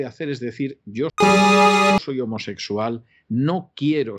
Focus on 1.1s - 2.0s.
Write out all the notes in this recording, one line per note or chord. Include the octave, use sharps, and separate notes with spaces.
G3 G#4 D#6